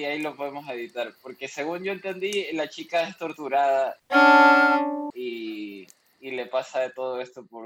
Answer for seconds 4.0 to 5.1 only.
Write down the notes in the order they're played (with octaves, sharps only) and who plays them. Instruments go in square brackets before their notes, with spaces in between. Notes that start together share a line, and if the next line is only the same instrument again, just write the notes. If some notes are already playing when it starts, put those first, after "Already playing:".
[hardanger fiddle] C#4 D4 [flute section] F#5 A5 F6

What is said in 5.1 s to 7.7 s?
y, y le pasa de todo esto por